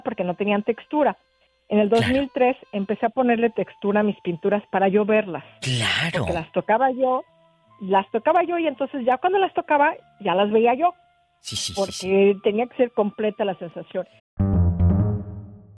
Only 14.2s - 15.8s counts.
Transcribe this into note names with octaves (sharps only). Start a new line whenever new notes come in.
G2
F2
F2
G2
G#2